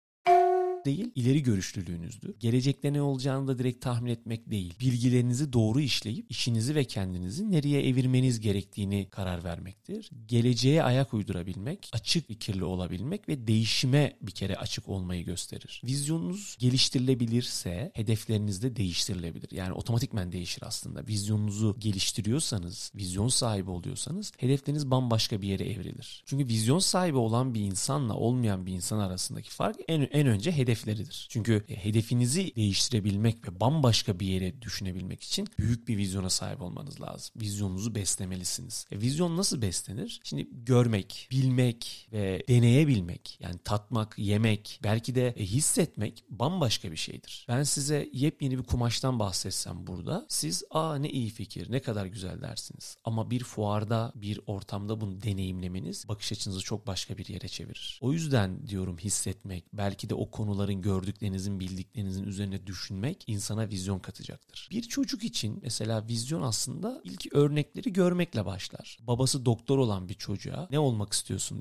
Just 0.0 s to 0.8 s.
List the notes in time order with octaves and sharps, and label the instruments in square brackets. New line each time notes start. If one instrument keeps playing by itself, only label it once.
[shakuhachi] F#4 [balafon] F5